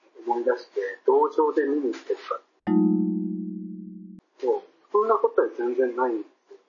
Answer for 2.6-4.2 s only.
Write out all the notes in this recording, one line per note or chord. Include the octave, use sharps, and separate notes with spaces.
F#3 G#3 A3 D#4 F4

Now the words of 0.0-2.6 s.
思い出して、同情で見に行ってるかっ